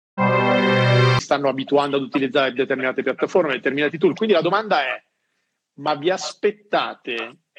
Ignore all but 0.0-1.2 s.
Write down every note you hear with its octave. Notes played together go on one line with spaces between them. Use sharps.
B2 G3 C5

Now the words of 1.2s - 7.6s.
stanno abituando ad utilizzare determinate piattaforme, determinati tool. Quindi la domanda è, ma vi aspettate,